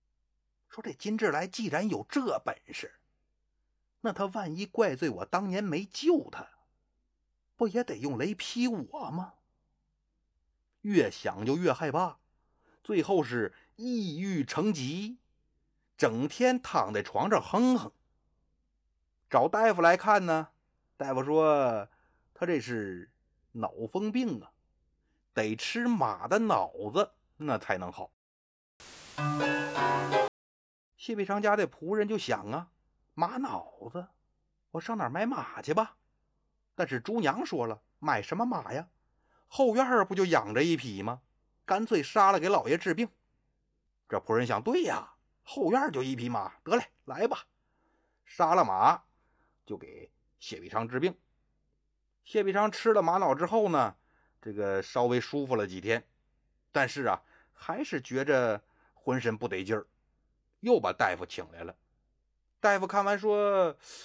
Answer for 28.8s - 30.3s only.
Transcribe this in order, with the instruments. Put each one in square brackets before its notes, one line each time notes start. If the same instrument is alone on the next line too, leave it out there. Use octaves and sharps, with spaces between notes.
[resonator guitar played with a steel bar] D3
B4 C#5 A5
G2 C#3 G3 B3 F#4
G4 G#4 C5 D#5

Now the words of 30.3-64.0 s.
谢必昌家的仆人就想啊，马脑子，我上哪买马去吧？但是朱娘说了，买什么马呀？后院不就养着一匹吗？干脆杀了给老爷治病。这仆人想，对呀，后院就一匹马，得嘞，来吧，杀了马就给谢必昌治病。谢必昌吃了玛瑙之后呢，这个稍微舒服了几天，但是啊，还是觉着。浑身不得劲儿，又把大夫请来了。大夫看完说